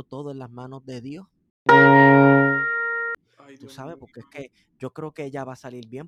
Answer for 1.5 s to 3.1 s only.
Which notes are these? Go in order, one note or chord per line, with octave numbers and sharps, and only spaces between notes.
C#3 A#4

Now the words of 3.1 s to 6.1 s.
Ay, Tú Dios sabes, porque es que yo creo que ella va a salir bien